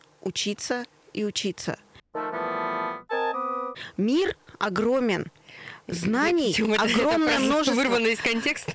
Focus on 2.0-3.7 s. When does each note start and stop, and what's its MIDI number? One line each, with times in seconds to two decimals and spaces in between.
2.14 2.27 51
2.14 2.27 53
2.14 2.27 57
2.31 2.95 46
2.31 2.95 52
2.31 2.95 53
2.31 2.95 55
2.31 2.95 57
2.31 2.95 59
3.11 3.32 60
3.11 3.32 70
3.11 3.32 75
3.11 3.32 80
3.11 3.32 81
3.33 3.69 59
3.33 3.69 60
3.33 3.69 71
3.33 3.69 86
3.33 3.69 87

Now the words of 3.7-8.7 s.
Мир огромен– знаний огромное множество. Вырвано из контекста.